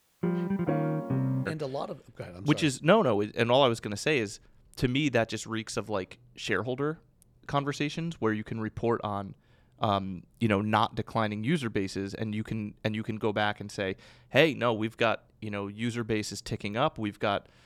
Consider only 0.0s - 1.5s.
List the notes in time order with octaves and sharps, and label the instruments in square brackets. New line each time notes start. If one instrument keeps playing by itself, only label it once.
[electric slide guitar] F3 [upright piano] G3
[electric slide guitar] G3
F3
[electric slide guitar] D#3 [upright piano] A#3 C#4 F4
[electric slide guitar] C3 [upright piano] G3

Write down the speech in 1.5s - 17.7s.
And a lot of go ahead, I'm which sorry. is no no and all i was going to say is to me that just reeks of like shareholder conversations where you can report on um, you know, not declining user bases, and you can and you can go back and say, hey, no, we've got you know user bases ticking up, we've got